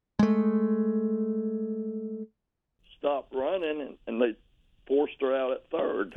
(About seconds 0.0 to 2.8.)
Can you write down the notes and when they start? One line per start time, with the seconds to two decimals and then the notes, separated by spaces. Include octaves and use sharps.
0.19 G#3 A3